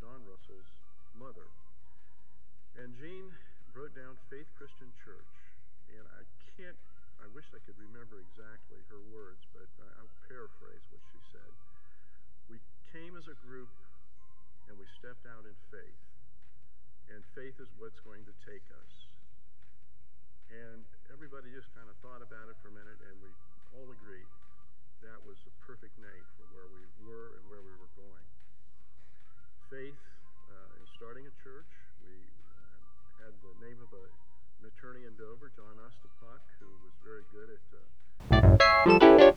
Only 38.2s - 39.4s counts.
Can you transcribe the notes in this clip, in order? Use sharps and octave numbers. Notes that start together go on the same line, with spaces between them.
B1 A2 D5
A1 F#2
C#5 E5 G#5 C7
F3 G3 A4 E7
C#4 E4 G4 A4 B4
D4 F4 G4 C#5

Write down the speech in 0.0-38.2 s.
Don Russell's mother. And Jean wrote down Faith Christian Church. And I can't, I wish I could remember exactly her words, but I, I'll paraphrase what she said. We came as a group and we stepped out in faith. And faith is what's going to take us. And everybody just kind of thought about it for a minute, and we all agreed that was the perfect name for where we were and where we were going. Faith uh, in starting a church, we uh, had the name of a, an attorney in Dover, John Ostapak, who was very good at uh,